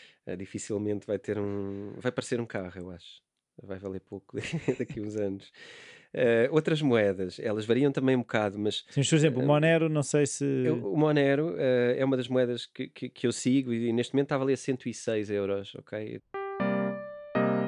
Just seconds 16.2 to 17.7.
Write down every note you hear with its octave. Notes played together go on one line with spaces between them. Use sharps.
G4
C3 G3 A#3 D5
C3 G3 A#3 D#5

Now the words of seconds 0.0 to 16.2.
Dificilmente vai ter um. Vai parecer um carro, eu acho vai valer pouco daqui a uns anos. Uh, outras moedas, elas variam também um bocado, mas... Sim, por exemplo, o eh, Monero, não sei se... Eu, o Monero uh, é uma das moedas que, que, que, eu sigo e neste momento está a valer 106 euros, ok?